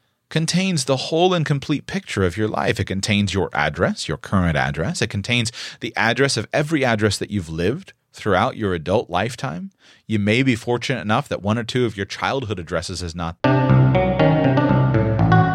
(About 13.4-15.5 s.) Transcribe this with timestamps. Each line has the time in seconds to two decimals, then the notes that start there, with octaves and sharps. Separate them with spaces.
13.44 C3 D4
13.70 C2
13.95 F#3
14.19 D#3 C#4
14.44 C3
14.57 D4
14.69 C2
14.94 A2
15.19 A1
15.32 F#4